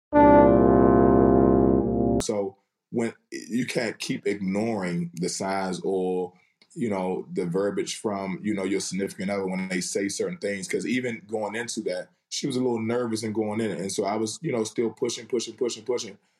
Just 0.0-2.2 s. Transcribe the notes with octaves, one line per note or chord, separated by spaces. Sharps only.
C2 A#2 D4
C2 A#2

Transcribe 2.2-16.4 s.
So when you can't keep ignoring the signs or you know the verbiage from you know your significant other when they say certain things because even going into that she was a little nervous and going in it. And so i was you know still pushing pushing pushing pushing.